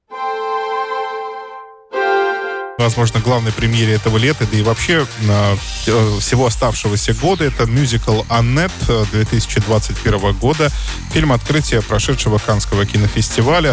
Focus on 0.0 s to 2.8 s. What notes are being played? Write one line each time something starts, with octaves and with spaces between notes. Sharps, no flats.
A4 C5 G5 C6
F4 G4 A4 C5 F5 G5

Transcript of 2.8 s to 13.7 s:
возможно главной премьере этого лета, да и вообще э, всего оставшегося года. Это мюзикл «Аннет» 2021 года. Фильм открытия прошедшего Канского кинофестиваля